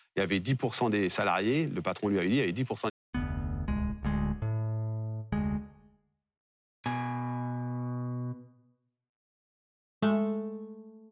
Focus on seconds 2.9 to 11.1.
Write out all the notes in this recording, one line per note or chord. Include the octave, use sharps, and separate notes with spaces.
F1 D2 B3
D1 C2 G#3
D1 D2 G#3
A2
F1 D2 G#3
B2 G#5
G#3 A3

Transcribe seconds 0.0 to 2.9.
il y avait 10% des salariés, le patron lui avait dit, il y avait 10%